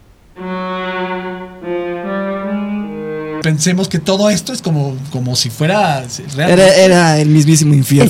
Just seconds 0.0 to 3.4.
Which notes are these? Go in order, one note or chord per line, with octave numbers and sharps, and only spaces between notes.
F#3
F3
G3
G#3
D#3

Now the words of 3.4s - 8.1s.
pensemos que todo esto es como, como si fuera. Era, era el mismísimo Es infierno.